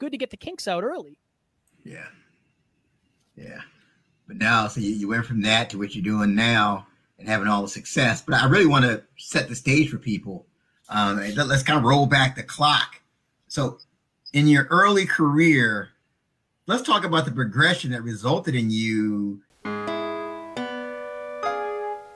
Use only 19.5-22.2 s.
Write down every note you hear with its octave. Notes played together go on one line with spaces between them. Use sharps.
G#2 G#4
E4
B3 D5
G#4 F5 D#6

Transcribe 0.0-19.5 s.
good to get the kinks out early. Yeah. Yeah. But now, so you, you went from that to what you're doing now and having all the success. But I really want to set the stage for people. Um, let's kind of roll back the clock. So in your early career, let's talk about the progression that resulted in you.